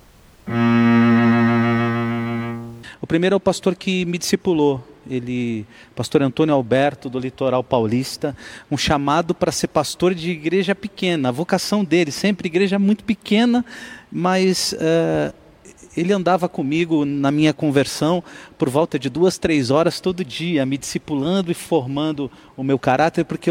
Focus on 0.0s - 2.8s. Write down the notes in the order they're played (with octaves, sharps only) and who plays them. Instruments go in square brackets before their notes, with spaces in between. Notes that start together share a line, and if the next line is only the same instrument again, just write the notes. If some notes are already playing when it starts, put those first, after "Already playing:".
[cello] A#2 A#3